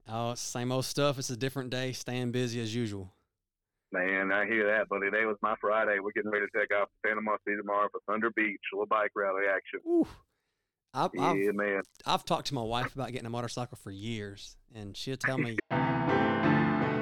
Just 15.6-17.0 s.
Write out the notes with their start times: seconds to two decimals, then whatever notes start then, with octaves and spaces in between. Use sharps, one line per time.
15.71 D2 C3 E3 B3
16.07 G2 E3 A3 C4 G4
16.43 D2 D3 F3 A3
16.81 B2 A3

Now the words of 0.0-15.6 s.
Oh, same old stuff. It's a different day, staying busy as usual. Man, I hear that, buddy. Today was my Friday. We're getting ready to take off to Panama City tomorrow for Thunder Beach, a little bike rally action. Ooh. I've, yeah, I've, man. I've talked to my wife about getting a motorcycle for years, and she'll tell me,